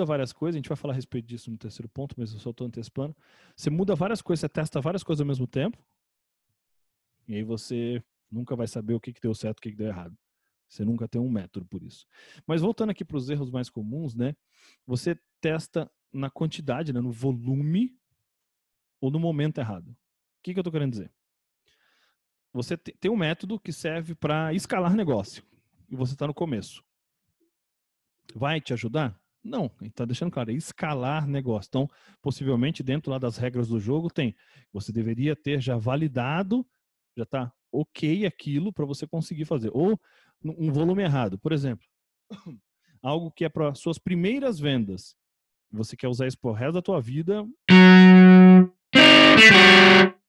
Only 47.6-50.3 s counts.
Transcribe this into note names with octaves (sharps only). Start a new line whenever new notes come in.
F#3
C4 D#4
A3
G3 F#4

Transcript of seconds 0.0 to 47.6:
várias coisas, a gente vai falar a respeito disso no terceiro ponto, mas eu só estou antecipando. Você muda várias coisas, você testa várias coisas ao mesmo tempo, e aí você nunca vai saber o que, que deu certo o que, que deu errado. Você nunca tem um método por isso. Mas voltando aqui para os erros mais comuns, né? Você testa na quantidade, né, no volume ou no momento errado. O que, que eu estou querendo dizer? Você tem um método que serve para escalar negócio e você está no começo. Vai te ajudar? Não, está deixando claro, é escalar negócio. Então, possivelmente, dentro lá das regras do jogo, tem. Você deveria ter já validado, já está ok aquilo para você conseguir fazer. Ou um volume errado. Por exemplo, algo que é para suas primeiras vendas. Você quer usar isso o resto da tua vida,